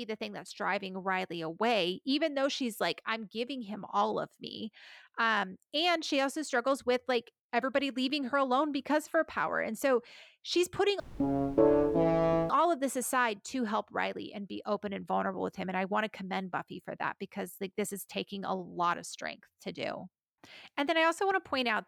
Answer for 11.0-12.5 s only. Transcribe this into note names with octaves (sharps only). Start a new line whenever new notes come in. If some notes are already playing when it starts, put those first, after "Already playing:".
C#3 C#4
D3 E4 A4 C#5
E3 C#4
E4